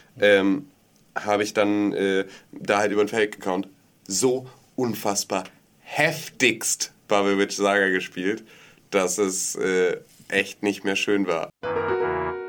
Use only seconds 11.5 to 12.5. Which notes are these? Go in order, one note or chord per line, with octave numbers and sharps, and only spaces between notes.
F#2 D#3 A#3 E4 B4
A#4
F#4
E2 C#3 E3 A#3 E4 A#4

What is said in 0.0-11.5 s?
Ähm, habe ich dann äh, da halt über einen Fake-Account so unfassbar heftigst Bubble Witch Saga gespielt, dass es äh, echt nicht mehr schön war.